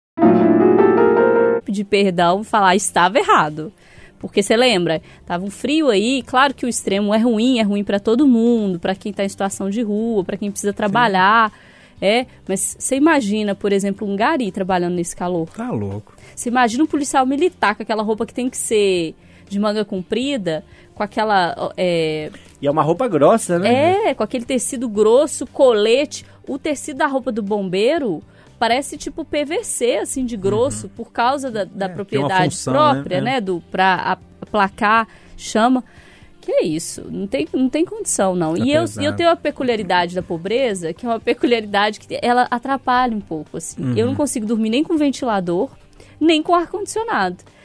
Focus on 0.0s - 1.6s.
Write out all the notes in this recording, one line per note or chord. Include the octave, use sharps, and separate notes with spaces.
E4
A#2 F#3 A3 D#4 F4
D4 E4
F#4 G#4
G4 A4
G#4 A#4
A#4 C5
A#4 C5